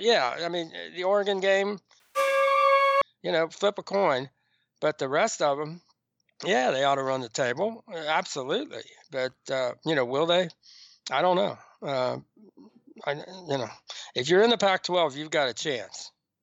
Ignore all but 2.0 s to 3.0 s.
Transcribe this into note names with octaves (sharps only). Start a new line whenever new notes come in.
C#5 D6
D6
C#6
D6
C#6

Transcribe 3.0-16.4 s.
you know, flip a coin, but the rest of them, Yeah, they ought to run the table. Absolutely. But, uh, you know, will they? I don't know. Uh, I, you know, if you're in the Pac-12, you've got a chance.